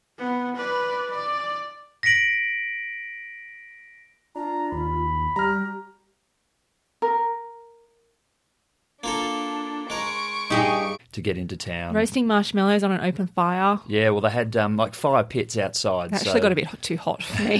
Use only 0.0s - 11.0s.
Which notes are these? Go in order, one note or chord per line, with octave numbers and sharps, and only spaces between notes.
B3
B4 D5
D5
A#6 B6 C#7 D7 F#7
D4 F4 A#5
D#2 B5
G3 G4 A#5 F6
A#4
A#3 D4 F4 A4
G#3 A#4 C#6 D7
G2 D#4 G4 G#4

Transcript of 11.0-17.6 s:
to get into town. roasting marshmallows on an open fire. Yeah, well, they had um, like fire pits outside. It actually so- got a bit too hot for me.